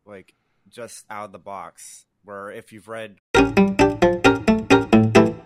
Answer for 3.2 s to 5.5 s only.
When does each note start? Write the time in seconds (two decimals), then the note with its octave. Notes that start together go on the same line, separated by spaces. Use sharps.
3.35 C#4 G4 A#4
3.57 G3
3.79 D4 G4
4.02 F3
4.25 C#4 G4 A#4
4.48 A3
4.71 C#4 G4 A#4
4.93 A2
5.15 E3 A3 E4 G4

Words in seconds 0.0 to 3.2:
like just out of the box. Where if you've read